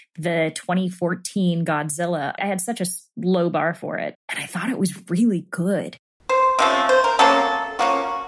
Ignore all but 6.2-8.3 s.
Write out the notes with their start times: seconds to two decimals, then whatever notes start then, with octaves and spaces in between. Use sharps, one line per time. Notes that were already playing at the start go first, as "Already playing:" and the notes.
6.29 C5
6.59 C3 F3 A3 C#4
6.89 C5
7.04 A#4
7.19 C3 F#3 A#3 C#4 A4
7.79 F3 A#3 C#4 F#4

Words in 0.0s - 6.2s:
the 2014 Godzilla, I had such a low bar for it. And I thought it was really good.